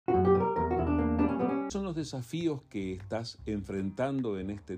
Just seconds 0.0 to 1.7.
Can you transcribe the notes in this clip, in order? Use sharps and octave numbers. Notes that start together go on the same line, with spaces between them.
F#4
F#2
G4
G3
A#4
E2 A#4
F#4
E2 E4
D4
A#3
G3 D4
C#4
G3 B3
C#4